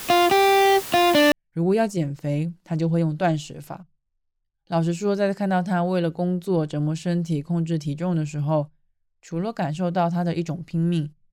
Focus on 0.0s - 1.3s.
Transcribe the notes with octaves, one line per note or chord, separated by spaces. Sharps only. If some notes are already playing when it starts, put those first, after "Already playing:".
F4
G4
F4
D4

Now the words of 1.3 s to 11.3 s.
如果要减肥，他就会用断食法。老实说，在看到他为了工作折磨身体、控制体重的时候，除了感受到他的一种拼命，